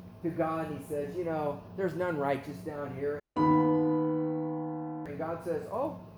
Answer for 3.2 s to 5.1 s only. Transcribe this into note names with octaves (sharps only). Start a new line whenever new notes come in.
D#2 D#3 B3 B5